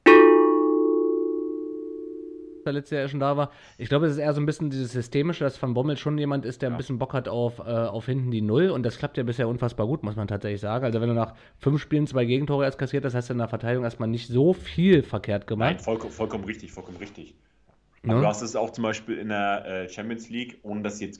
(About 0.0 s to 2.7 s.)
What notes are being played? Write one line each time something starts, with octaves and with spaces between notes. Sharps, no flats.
D#4 F4 F#4 A4 C#6